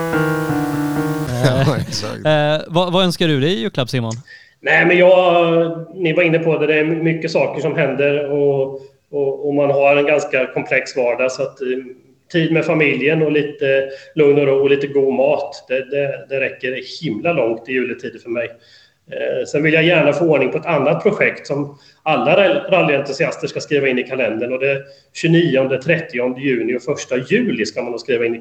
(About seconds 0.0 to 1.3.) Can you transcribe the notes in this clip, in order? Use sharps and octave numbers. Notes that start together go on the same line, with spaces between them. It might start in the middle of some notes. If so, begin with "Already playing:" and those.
Already playing: E3
D#3
D3
D3
D#3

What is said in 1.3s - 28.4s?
Ja, Eh, eh, vad, vad önskar du dig i julklapp Simon? Nej, men jag, ni var inne på det. Det är mycket saker som händer och, och, och man har en ganska komplex vardag. Så att eh, tid med familjen och lite lugn och ro och lite god mat, det, det, det räcker himla långt i juletider för mig. Eh, Sen vill jag gärna få ordning på ett annat projekt som alla rall- rallyentusiaster ska skriva in i kalendern. Och det är 29, 30 juni och 1 juli ska man nog skriva in i